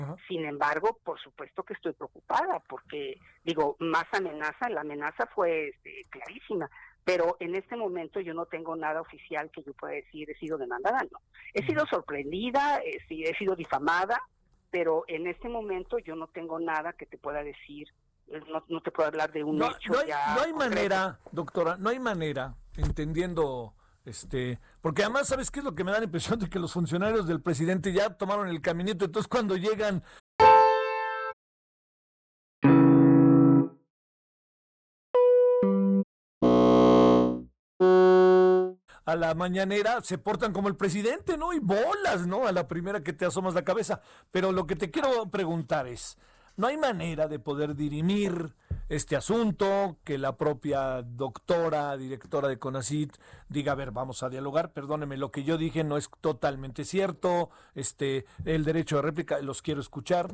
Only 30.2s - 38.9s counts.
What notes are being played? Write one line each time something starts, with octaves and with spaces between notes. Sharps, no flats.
A4 C5 A5
C#3 E3
B4
G3
B1
F#3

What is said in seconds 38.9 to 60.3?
a la mañanera, se portan como el presidente, ¿no? Y bolas, ¿no? A la primera que te asomas la cabeza. Pero lo que te quiero preguntar es: ¿no hay manera de poder dirimir este asunto? Que la propia doctora, directora de CONACIT, diga: A ver, vamos a dialogar. Perdóneme, lo que yo dije no es totalmente cierto. Este, el derecho de réplica, los quiero escuchar.